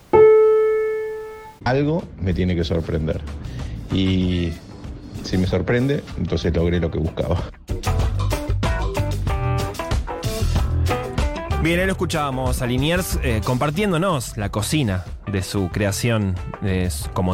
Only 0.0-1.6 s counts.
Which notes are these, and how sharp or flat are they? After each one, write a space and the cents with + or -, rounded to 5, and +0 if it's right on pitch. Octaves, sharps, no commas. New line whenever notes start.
A4 -20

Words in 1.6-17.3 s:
Algo me tiene que sorprender. Y si me sorprende, entonces logré lo que buscaba. Bien, ahí lo escuchábamos a Liniers eh, compartiéndonos la cocina de su creación eh, como